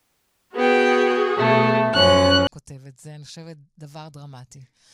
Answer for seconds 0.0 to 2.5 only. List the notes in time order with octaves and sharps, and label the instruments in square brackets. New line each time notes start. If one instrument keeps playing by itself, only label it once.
[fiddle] B3 G5 [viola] F#4 G#4
[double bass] B2 [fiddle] A3
[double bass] F#2 C#4 [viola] F3 [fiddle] F#6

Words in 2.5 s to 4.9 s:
כותבת. זה, אני חושבת, דבר דרמטי.